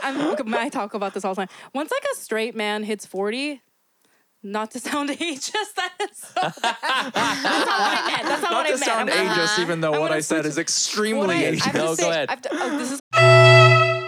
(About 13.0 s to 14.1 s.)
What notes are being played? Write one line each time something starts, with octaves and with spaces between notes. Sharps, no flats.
B2 E5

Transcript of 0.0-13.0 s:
I'm, I talk about this all the time. Once like a straight man hits forty, not to sound ageist, that is so bad. That's not what I meant. That's not, Not what to I meant. sound I'm gonna- ageist, even though I'm what I said is extremely What I, I ageist. No, say, go ahead. I have to- oh, this is.